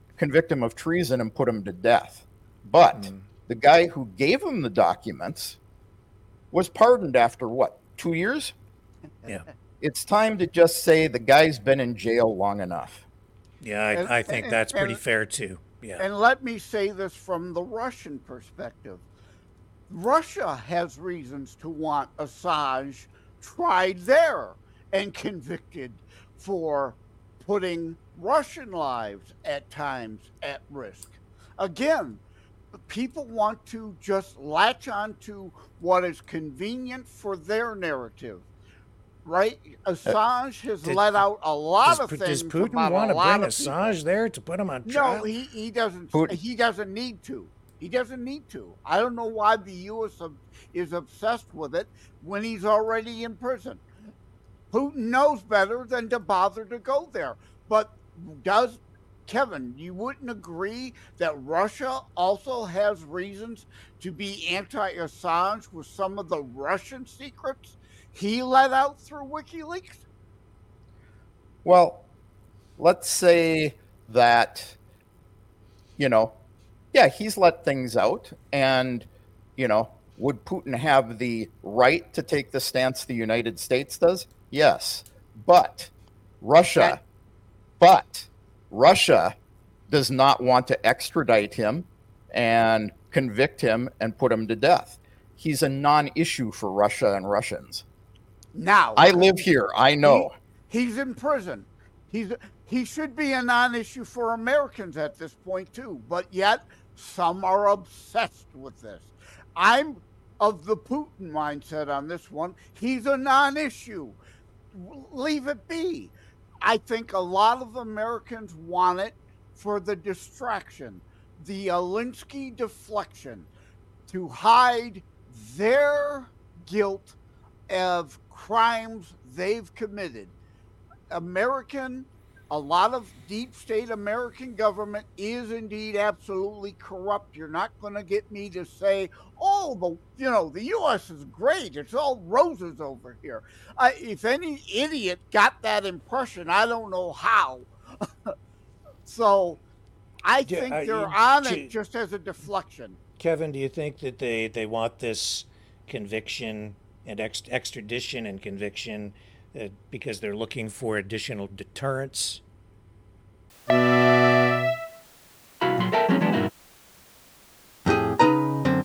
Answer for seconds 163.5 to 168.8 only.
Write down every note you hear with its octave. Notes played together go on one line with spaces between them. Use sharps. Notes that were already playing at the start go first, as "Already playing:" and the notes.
B2 D5 E5
C2 E4 F#4 F5 B5
A#2 F#3 C6
A4 A#4 E5 G5 A5
F#3 G#3 C4 C#4 D#4
E3 F#3 G#3 B3 D4
G2 A#2 A#3 D#4 E4 F#4
F2 A2 G4 G#4
C#3 D#4 B4 A#5
F#2 D3 C4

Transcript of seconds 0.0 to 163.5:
convict him of treason, and put him to death. But mm. the guy who gave him the documents was pardoned after what, two years? Yeah. It's time to just say the guy's been in jail long enough. Yeah, I, and, I think and, that's pretty fair too. Yeah. And let me say this from the Russian perspective. Russia has reasons to want Assange tried there and convicted for putting Russian lives at times at risk. Again, people want to just latch on to what is convenient for their narrative. Right? Uh, Assange has did, let out a lot does, of things. Does Putin want to bring Assange there to put him on trial? No, he, he doesn't. Putin. He doesn't need to. He doesn't need to. I don't know why the U.S. is obsessed with it when he's already in prison. Putin knows better than to bother to go there. But does Kevin, you wouldn't agree that Russia also has reasons to be anti Assange with some of the Russian secrets he let out through WikiLeaks? Well, let's say that, you know, yeah, he's let things out. And, you know, would Putin have the right to take the stance the United States does? Yes. But Russia, but Russia does not want to extradite him and convict him and put him to death. He's a non issue for Russia and Russians. Now, I live here. I know. He, he's in prison. He's he should be a non-issue for Americans at this point too, but yet some are obsessed with this. I'm of the Putin mindset on this one. He's a non-issue. Leave it be. I think a lot of Americans want it for the distraction, the Alinsky deflection, to hide their guilt of crimes they've committed. American, a lot of deep state American government is indeed absolutely corrupt. You're not going to get me to say, oh, the you know the U.S. is great. It's all roses over here. I, if any idiot got that impression, I don't know how. so, I think uh, they're on it just as a deflection. Kevin, do you think that they they want this conviction and ex- extradition and conviction uh, because they're looking for additional deterrence?